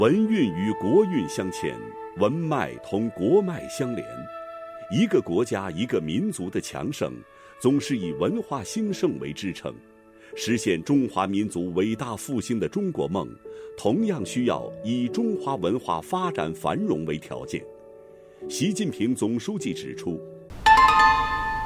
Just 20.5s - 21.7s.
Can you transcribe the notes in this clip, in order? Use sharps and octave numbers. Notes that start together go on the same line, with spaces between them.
A5
C6
D#6
A5